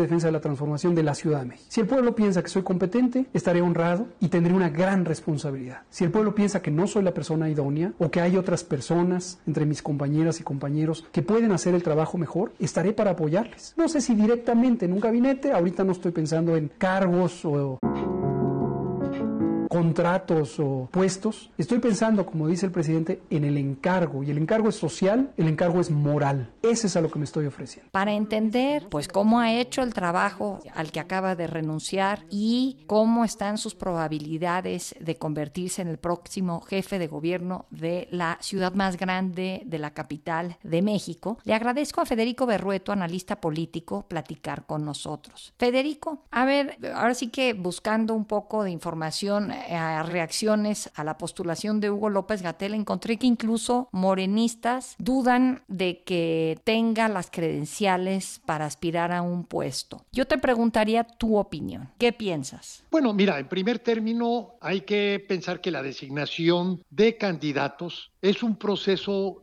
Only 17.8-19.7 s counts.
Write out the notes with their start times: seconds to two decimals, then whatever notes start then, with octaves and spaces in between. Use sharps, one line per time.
17.83 C#2
18.02 F#3
18.22 C#3
18.42 C#2
18.61 C#2
18.81 F#3
19.00 C#4
19.20 A3
19.40 E3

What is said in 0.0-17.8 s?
defensa de la transformación de la Ciudad de México. Si el pueblo piensa que soy competente, estaré honrado y tendré una gran responsabilidad. Si el pueblo piensa que no soy la persona idónea o que hay otras personas entre mis compañeras y compañeros que pueden hacer el trabajo mejor, estaré para apoyarles. No sé si directamente en un gabinete, ahorita no estoy pensando en cargos o